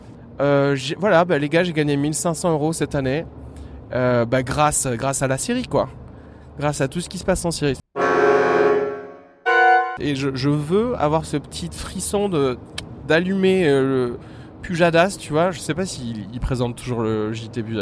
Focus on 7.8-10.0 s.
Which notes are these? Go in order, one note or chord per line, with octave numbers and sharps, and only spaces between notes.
F2 G#2 C#3 F3 F#3 C#4
F4 A#4 B4 F#5